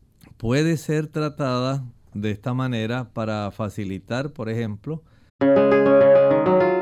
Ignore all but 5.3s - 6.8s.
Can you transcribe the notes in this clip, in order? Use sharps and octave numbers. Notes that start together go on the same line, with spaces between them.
C#3
G#3
G#4
C#4
C#3
G#3
D#3
F#3
F4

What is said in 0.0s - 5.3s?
puede ser tratada de esta manera para facilitar, por ejemplo,